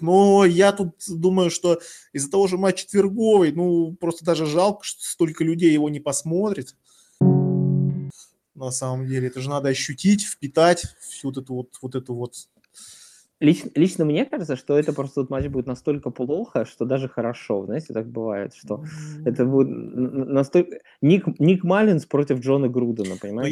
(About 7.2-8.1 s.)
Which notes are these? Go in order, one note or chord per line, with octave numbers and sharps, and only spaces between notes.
C#3 F#3